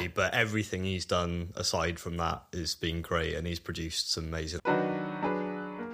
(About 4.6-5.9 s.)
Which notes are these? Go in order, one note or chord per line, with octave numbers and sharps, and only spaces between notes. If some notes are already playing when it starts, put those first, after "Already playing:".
D#3 F#3 D4 F#4 B4
F#3 D4 G#4 B4
A#3